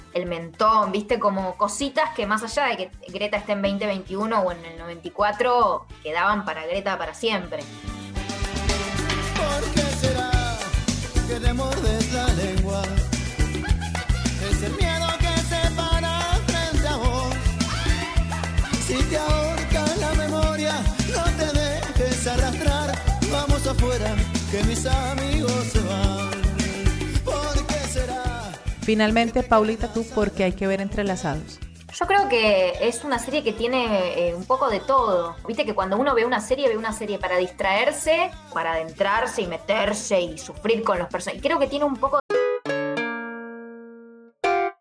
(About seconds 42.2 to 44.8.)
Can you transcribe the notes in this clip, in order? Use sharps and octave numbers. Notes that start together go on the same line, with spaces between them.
G#4 B4
D3 C#5
A#3
F4 G4 F5 F#5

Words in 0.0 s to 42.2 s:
el mentón, viste, como cositas que más allá de que Greta esté en 2021 o en el 94, quedaban para Greta para siempre. ¿Por qué será que te mordes la lengua? Es el miedo que se para frente a vos. Si te ahorca la memoria, no te dejes arrastrar. Vamos afuera, que mis amigos se van. ¿Por qué será? Finalmente, Paulita, tú, ¿por qué hay que ver entrelazados? Yo creo que es una serie que tiene eh, un poco de todo. Viste que cuando uno ve una serie, ve una serie para distraerse, para adentrarse y meterse y sufrir con los personajes. Creo que tiene un poco